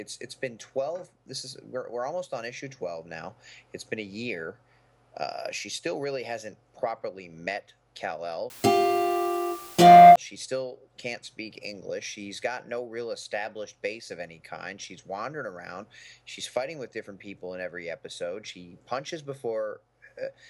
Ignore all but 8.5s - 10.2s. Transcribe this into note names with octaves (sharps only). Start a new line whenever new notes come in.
F4 G4
F3 F4 F#4 D5 D#5 F5